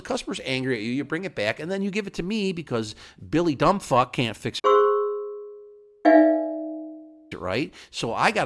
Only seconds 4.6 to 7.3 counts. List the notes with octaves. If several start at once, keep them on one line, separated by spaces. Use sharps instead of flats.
G#4 C5 C6 C#6 E6
D#4 B4 D5 E5 F5 G#5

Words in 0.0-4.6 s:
customer's angry at you you bring it back and then you give it to me because billy dumbfuck can't fix